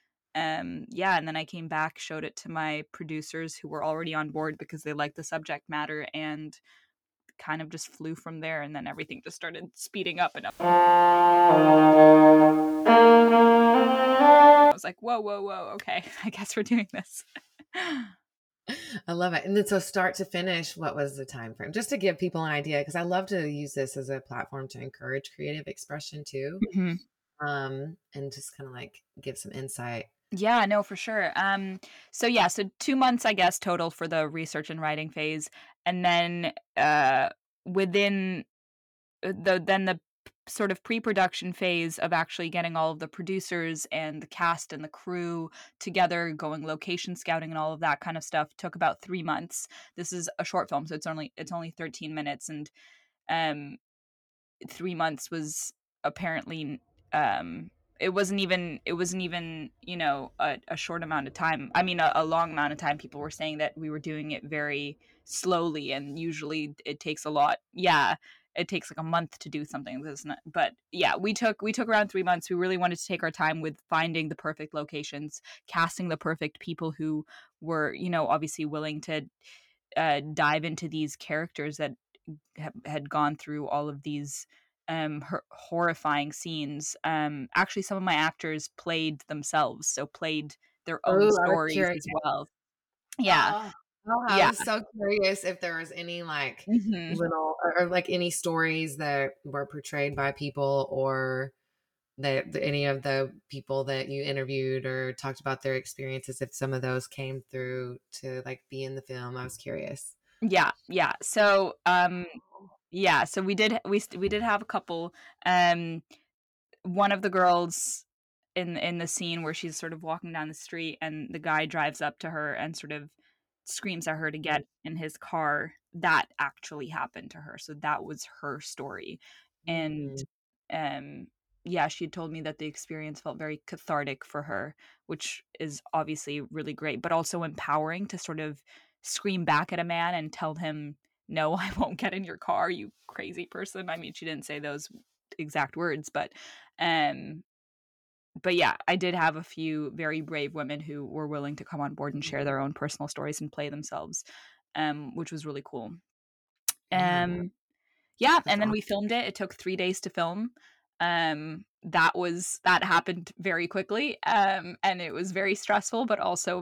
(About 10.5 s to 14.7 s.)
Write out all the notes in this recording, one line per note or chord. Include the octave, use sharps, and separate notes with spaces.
F3
D#3
D#3
A#3
A#3
C4
D4